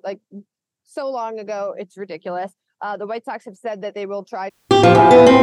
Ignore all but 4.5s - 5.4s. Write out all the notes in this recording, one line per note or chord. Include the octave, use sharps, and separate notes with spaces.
G4
F3
E2
B3
C4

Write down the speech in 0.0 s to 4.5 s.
Like so long ago. It's ridiculous. Uh, the White Sox have said that they will try